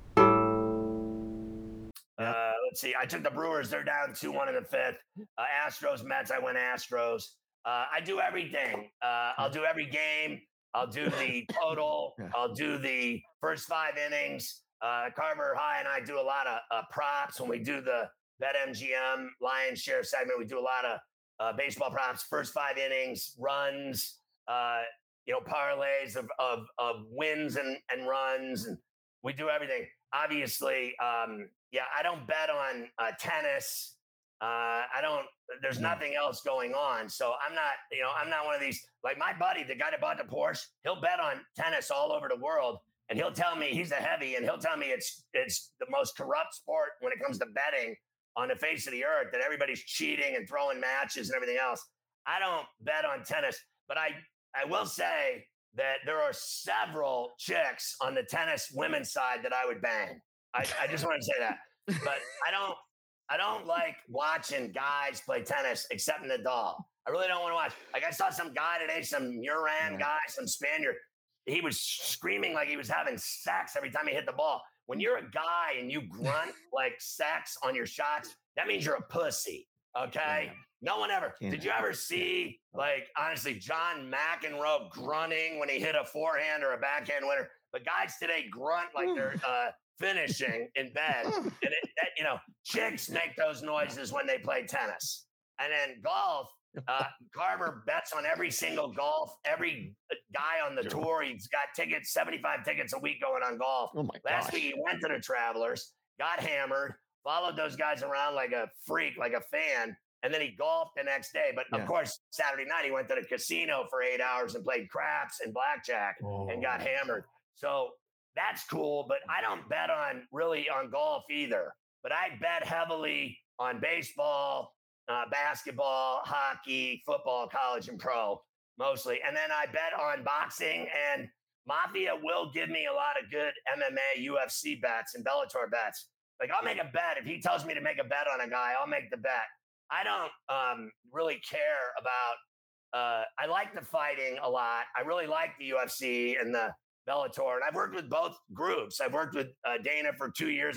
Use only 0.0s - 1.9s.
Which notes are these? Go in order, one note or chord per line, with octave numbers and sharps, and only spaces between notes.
A2 G3 A4